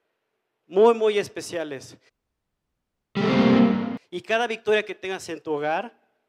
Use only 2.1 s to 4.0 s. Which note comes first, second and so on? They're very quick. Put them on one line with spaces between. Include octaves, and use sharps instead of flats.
G3 A3 C4 A#3